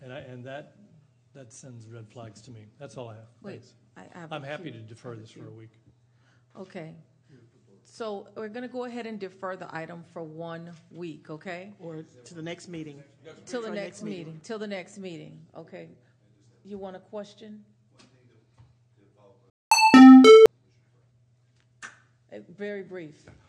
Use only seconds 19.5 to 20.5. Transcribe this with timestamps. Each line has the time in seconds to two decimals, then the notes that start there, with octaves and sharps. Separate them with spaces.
19.71 A5
19.94 C4
20.24 A4